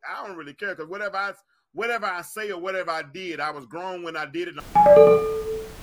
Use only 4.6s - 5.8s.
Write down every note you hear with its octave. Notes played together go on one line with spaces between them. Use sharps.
G#5
D5
A4
A4